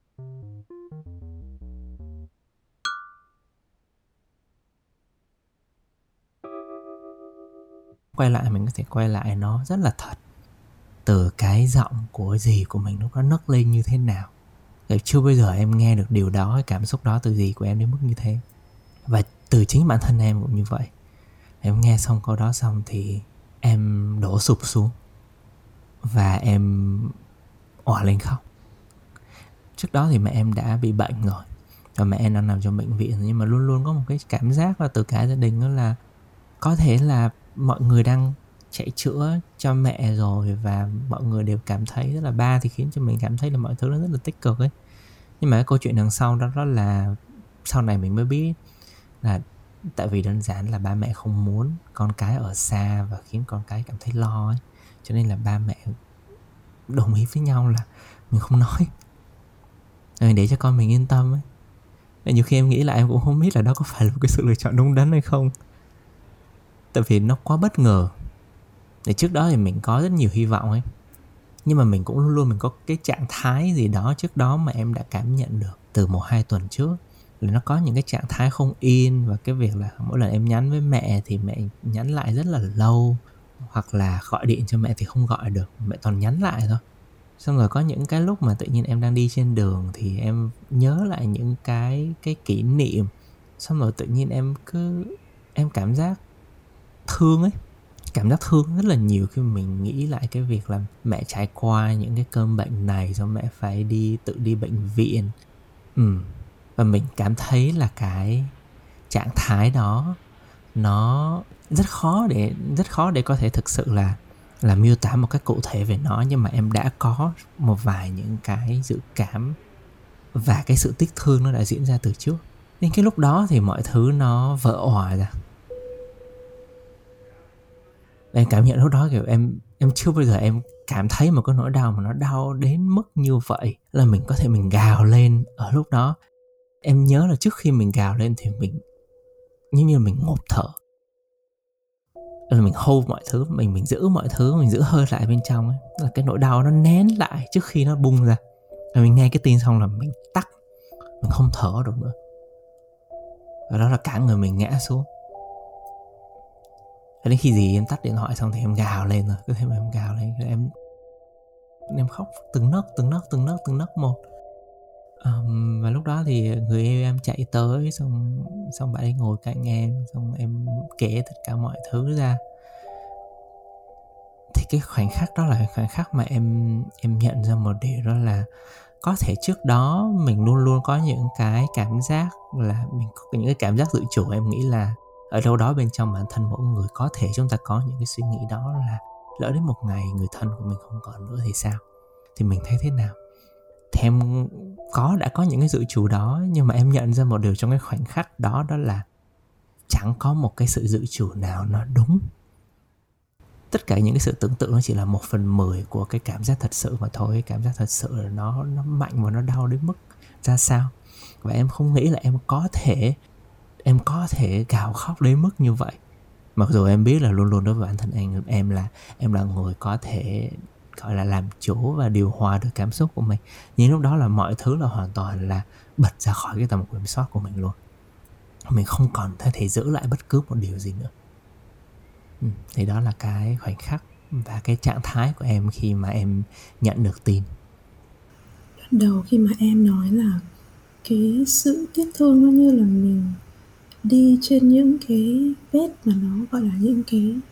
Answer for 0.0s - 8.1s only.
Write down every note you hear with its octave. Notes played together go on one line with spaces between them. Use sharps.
C3
G#2
F4
D#3
F2
E2
C2
B1
D#2
D6 F6 F#6
E4 G4 C#5 E5 D6 D#6